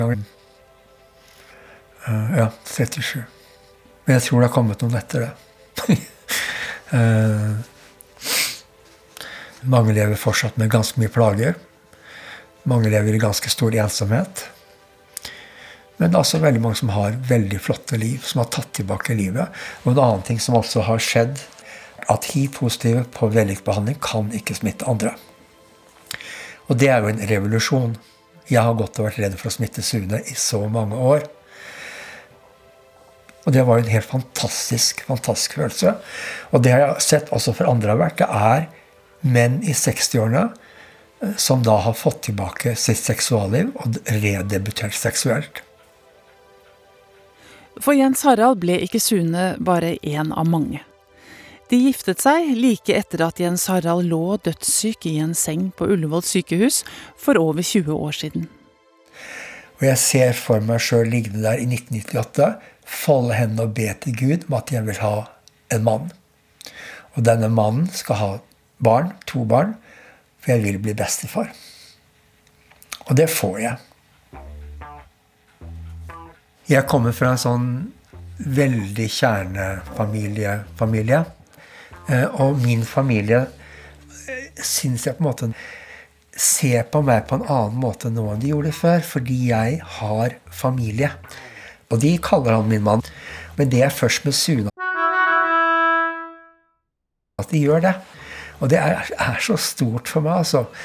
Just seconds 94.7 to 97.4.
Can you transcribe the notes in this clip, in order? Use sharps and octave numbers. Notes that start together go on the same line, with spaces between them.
F#4
E4
F#4
E4
E4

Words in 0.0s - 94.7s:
gang. Uh, ja, 37. Men jeg tror det har kommet noen etter det. uh, mange lever fortsatt med ganske mye plager. Mange lever i ganske stor ensomhet. Men det er også veldig mange som har veldig flotte liv, som har tatt tilbake livet. Og en annen ting som også har skjedd, at hiv-positive på vellykket kan ikke smitte andre. Og det er jo en revolusjon. Jeg har gått og vært redd for å smitte Sune i så mange år. Og det var jo en helt fantastisk, fantastisk følelse. Og det har jeg sett også for andre har vært. Det er menn i 60-årene eh, som da har fått tilbake sitt seksualliv og redebutert seksuelt. For Jens Harald ble ikke Sune bare én av mange. De giftet seg like etter at Jens Harald lå dødssyk i en seng på Ullevål sykehus for over 20 år siden. Og jeg ser for meg sjøl liggende der i 1998, folde hendene og be til Gud om at jeg vil ha en mann. Og denne mannen skal ha barn, to barn, for jeg vil bli bestefar. Og det får jeg. Jeg kommer fra en sånn veldig kjernefamilie. Familie. Eh, og min familie eh, syns jeg på en måte ser på meg på en annen måte nå enn de gjorde før, fordi jeg har familie. Og de kaller han min mann. Men det er først med Sune